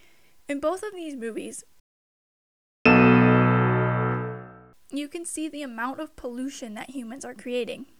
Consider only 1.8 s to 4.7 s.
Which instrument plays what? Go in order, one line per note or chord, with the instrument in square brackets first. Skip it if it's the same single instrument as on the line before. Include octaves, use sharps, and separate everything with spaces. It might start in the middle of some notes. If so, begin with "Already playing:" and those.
[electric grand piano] B1 B2 A4 D#7 E7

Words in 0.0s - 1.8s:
In both of these movies,